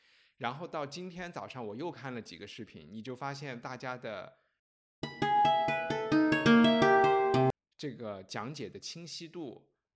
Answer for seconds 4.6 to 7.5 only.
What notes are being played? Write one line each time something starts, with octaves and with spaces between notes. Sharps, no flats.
B5
G#4
E5
B4
A4
D#4
C#5
A#3
E5
G4
C5
C3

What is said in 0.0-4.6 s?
然后到今天早上我又看了几个视频，你就发现大家的